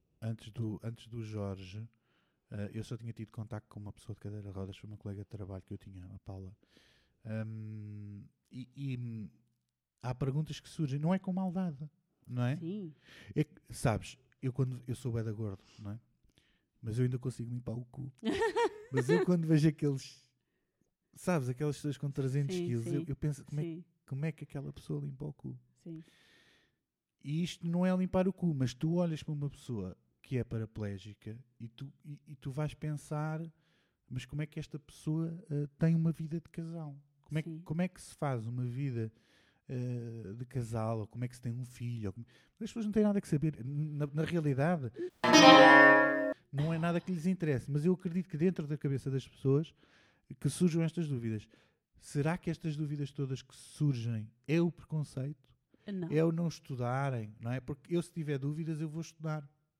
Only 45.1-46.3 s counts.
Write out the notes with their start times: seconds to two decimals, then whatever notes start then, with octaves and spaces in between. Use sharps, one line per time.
45.24 A#2
45.33 D#4
45.42 C4
45.52 C#3